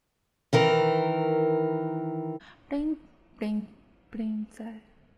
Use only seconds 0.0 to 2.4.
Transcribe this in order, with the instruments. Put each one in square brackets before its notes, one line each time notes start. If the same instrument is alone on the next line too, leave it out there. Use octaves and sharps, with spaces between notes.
[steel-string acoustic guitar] D#3 E3 A#4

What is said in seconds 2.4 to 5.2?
เปล่งเปล่งเปล่งใจ